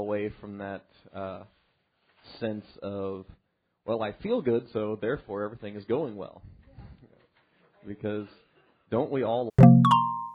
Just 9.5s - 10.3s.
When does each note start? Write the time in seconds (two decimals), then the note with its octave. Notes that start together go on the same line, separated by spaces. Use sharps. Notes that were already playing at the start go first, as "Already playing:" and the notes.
9.58 C3 F3 A#3
9.85 C#6
9.91 A#5 C6